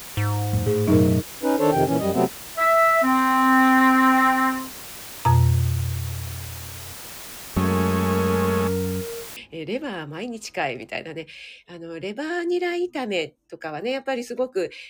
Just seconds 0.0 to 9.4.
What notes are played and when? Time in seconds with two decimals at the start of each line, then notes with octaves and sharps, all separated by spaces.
0.17 G#2
0.53 F2 A2
0.66 A2 A3 G#4
0.87 B1 F#2 D#4 A#4
1.43 C#4 D#4 B4
1.59 D#3 D4 A4 C5 C#5
1.72 F2 C3 D#3 G5
1.86 A#2 E3 C#4
2.00 F#2 G3 D#5
2.14 C3 F#3 A3 B3 C4
2.58 E5
3.02 C4
5.25 F2 B2 A#5
7.56 F#2 G#3 A3 C#4 A#4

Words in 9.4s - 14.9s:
えー、レバー毎日かいみたいなね。あの、レバーニラ炒めとかはね、やっぱりすごく、